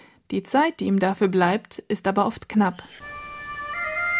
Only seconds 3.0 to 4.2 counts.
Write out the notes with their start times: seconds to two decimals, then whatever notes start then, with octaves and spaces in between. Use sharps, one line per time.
3.02 D5
3.74 F5
3.84 D#5
3.96 F5